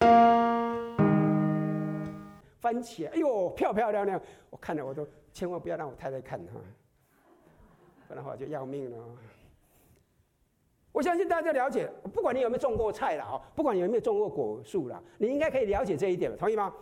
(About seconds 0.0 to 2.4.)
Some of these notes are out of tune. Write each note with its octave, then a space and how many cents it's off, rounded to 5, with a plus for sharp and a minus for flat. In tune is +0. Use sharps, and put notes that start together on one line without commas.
A#3 +0 F5 +0
D#3 +0 G#3 -45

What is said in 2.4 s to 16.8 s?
番茄，哎呦，漂漂亮亮！我看了我都千万不要让我太太看哈，不然的话就要命了。我相信大家了解，不管你有没有种过菜了啊，不管你有没有种过果树了，你应该可以了解这一点，同意吗？